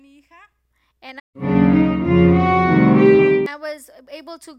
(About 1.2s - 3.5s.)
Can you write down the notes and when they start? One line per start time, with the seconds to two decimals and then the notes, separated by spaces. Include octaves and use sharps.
1.41 D#2 C#3 F#3 A#3 D4
1.72 D#4
2.03 F2 C#3 F3 F4
2.34 F#4
2.65 D2 C3 D#3 G3
2.96 G4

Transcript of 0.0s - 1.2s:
mi hija And